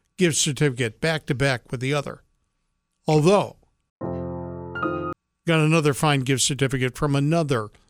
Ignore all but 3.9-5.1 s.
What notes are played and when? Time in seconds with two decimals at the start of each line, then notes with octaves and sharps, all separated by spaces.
4.01 F2 C3 F3 C4 F4
4.75 F6
4.82 F2 D#3 C4 F4 D#6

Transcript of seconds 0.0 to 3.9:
gift certificate back to back with the other. Although,